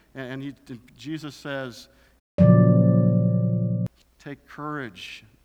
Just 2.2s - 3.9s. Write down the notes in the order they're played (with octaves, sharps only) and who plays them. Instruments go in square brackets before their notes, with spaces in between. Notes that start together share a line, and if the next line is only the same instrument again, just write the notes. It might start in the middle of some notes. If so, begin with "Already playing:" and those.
[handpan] A#2 C#3 F3 F#3 D5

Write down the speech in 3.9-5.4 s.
Take courage.